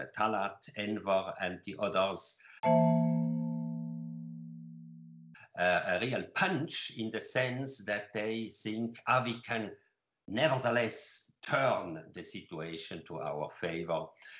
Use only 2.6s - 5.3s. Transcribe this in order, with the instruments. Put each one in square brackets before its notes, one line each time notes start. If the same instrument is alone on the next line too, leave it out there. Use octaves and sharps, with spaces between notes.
[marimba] E3 A#3 C5 E5 A5